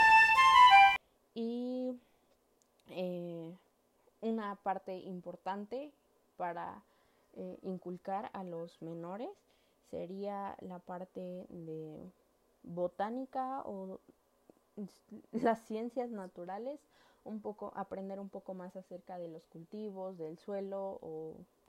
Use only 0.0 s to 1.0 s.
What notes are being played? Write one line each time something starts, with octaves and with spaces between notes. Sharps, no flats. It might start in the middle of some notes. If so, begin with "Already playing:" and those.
Already playing: A5
C6
B5
G5